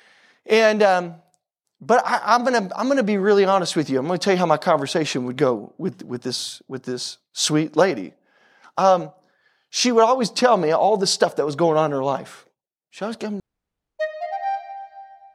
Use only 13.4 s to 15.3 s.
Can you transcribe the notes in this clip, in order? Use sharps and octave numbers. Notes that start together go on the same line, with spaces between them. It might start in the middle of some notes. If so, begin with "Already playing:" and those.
D#5
F5
G5
G5